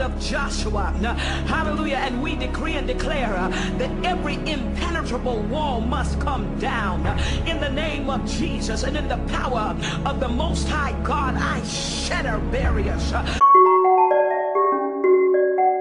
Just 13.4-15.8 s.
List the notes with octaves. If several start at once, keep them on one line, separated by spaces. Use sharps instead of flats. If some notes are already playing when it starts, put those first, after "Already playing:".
C#6
F#4
A#5
F#5
A5
D5
E5
G4
C#4
F#4
D5
F#5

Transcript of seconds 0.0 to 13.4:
of Joshua. Hallelujah, and we decree and declare that every impenetrable wall must come down in the name of Jesus and in the power of the Most High God. I shatter barriers,